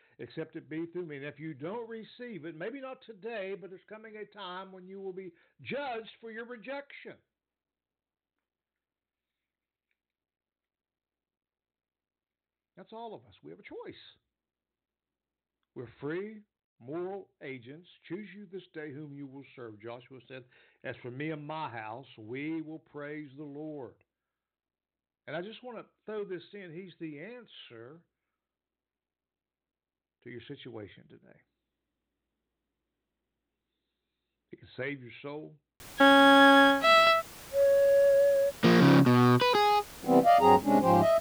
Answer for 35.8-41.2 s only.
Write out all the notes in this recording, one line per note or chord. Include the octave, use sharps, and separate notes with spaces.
C#4 G#6
E5
C#5
F3 A#3
C#3 F3
B2
B4
G#4
C3 E3 G3 B3 C4
D5 D#5 F5
G2 F#3 C4 G#4 A#5
C3 G#3 C#4 D4
G#2 F3 C#4 G4 C5
D#5 E5